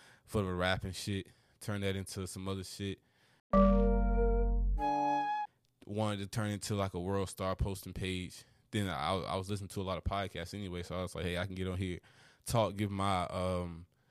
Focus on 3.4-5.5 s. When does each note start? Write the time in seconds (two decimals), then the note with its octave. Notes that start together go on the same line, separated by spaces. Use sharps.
3.53 F#1 G3 A#3 A#4
4.79 D3 G#5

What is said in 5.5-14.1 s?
Wanted to turn into like a world star posting page then I, I, was listening to a lot of podcasts anyway, so I was like, hey, I can get on here, talk, give my um,